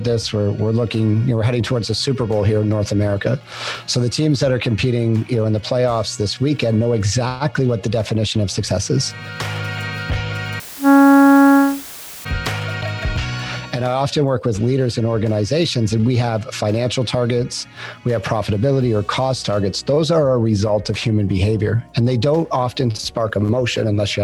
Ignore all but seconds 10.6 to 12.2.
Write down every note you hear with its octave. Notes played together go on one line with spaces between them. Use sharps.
C#4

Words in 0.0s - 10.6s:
this, we're, we're looking, you know, we're heading towards the Super Bowl here in North America. So the teams that are competing, you know, in the playoffs this weekend know exactly what the definition of success is.